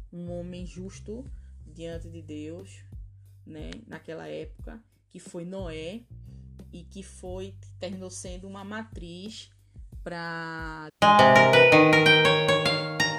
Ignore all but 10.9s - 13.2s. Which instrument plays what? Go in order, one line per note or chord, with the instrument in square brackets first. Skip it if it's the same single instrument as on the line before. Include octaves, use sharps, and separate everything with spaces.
[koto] G#3
C3
A#4
B4
D#3
A#4
G5
C#5
C#5
F5
A#5